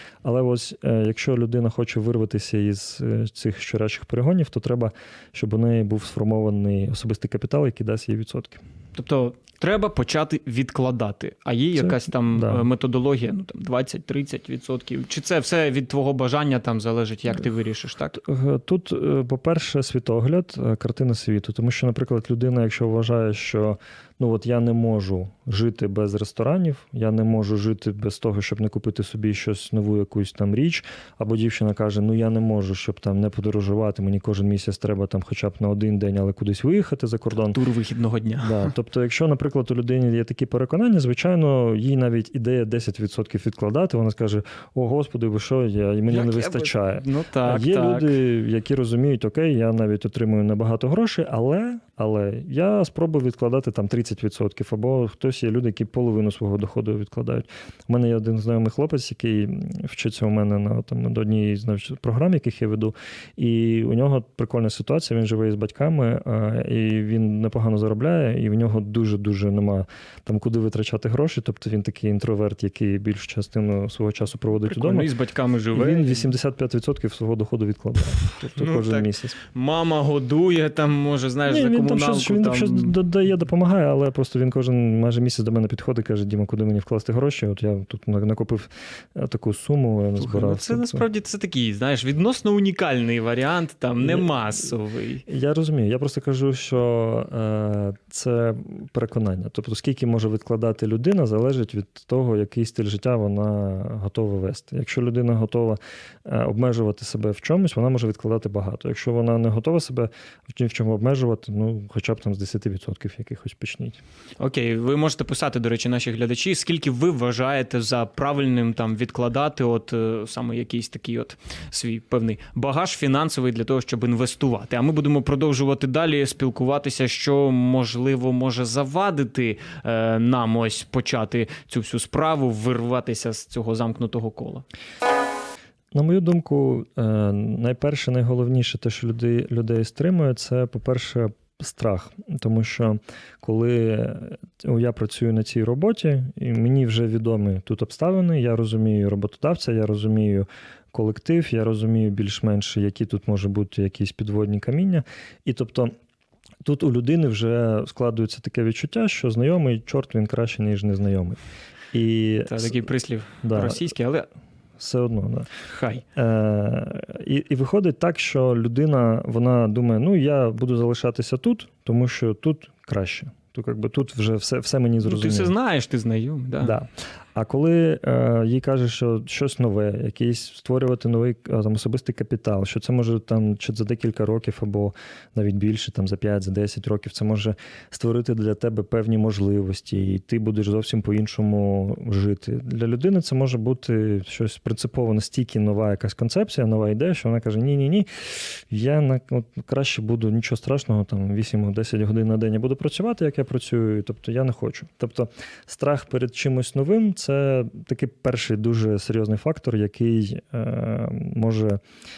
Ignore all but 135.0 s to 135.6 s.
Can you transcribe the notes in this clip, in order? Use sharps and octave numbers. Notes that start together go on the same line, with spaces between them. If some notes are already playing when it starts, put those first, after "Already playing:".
C#3 G#3 B3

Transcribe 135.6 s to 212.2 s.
На мою думку, е, найперше, найголовніше, те, що людей, людей стримує, це, по-перше, страх. Тому що коли е, я працюю на цій роботі, і мені вже відомі тут обставини, я розумію роботодавця, я розумію колектив, я розумію більш-менш, які тут може бути якісь підводні каміння. І тобто. Тут у людини вже складується таке відчуття, що знайомий чорт він краще, ніж незнайомий. І Це такий прислів Да. російський, але все одно. Да. хай. Е, і, і виходить так, що людина вона думає: ну я буду залишатися тут, тому що тут краще. То якби тут вже все, все мені Ну, зрозуміло. ти все знаєш, ти знайомий. Да. Да. А коли е, їй каже, що щось нове, якийсь створювати новий е, там, особистий капітал, що це може там чи за декілька років, або навіть більше, там за 5, за 10 років, це може створити для тебе певні можливості, і ти будеш зовсім по-іншому жити. Для людини це може бути щось принципово настільки нова якась концепція, нова ідея, що вона каже: Ні, ні, ні, я на от, краще буду нічого страшного, там 8-10 годин на день я буду працювати, як я працюю. Тобто я не хочу. Тобто, страх перед чимось новим це такий перший дуже серйозний фактор, який е, може